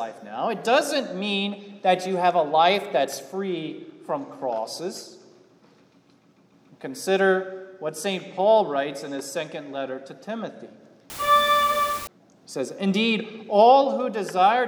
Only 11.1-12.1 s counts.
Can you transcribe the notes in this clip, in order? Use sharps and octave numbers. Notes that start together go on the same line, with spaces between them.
D5 D6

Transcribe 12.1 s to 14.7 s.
says, Indeed, all who desire